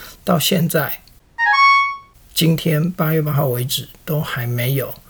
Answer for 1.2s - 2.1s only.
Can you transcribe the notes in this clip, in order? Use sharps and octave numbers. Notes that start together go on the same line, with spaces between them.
A#5
G#5
C#6